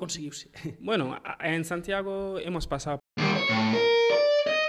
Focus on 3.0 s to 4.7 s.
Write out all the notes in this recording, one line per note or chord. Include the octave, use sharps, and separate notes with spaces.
D#2 G3
C#5
A2
A#4
D5
D#5